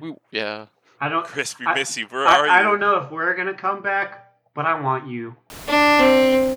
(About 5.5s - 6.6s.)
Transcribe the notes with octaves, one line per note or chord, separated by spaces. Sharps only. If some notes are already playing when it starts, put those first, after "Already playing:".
D4
C4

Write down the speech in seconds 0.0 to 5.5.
We, yeah, I don't. Chris, we I- miss you. Where are you? I, I don't know if we're gonna come back, but I want you.